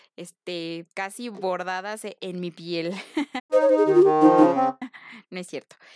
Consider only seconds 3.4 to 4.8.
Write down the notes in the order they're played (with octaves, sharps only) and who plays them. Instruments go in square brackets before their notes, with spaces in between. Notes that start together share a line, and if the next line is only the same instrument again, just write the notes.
[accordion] D#4 [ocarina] C5
[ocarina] C#5
[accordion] D#4 [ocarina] C5
[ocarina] G#4
[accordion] D#3 [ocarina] G4
[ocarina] F4
[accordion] D#3 [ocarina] G4
[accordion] F3 [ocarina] D#4
[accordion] C#3 [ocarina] D#4
[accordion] C4